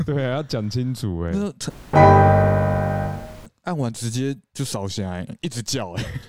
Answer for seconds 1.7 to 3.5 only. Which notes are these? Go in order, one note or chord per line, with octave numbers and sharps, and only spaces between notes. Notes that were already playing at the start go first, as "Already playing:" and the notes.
G1 A#3 D#4 G5 B5 B6